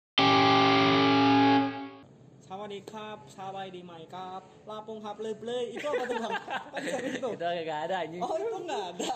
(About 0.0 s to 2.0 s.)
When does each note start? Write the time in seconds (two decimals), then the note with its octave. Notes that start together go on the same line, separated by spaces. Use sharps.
0.19 C#4 G4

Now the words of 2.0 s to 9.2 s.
Sawadikap, sabai di Mai Kap. Lapung hap le ble. Itu apa tuh bang? Kan itu. Itu gak ada anjing. Oh itu nggak ada.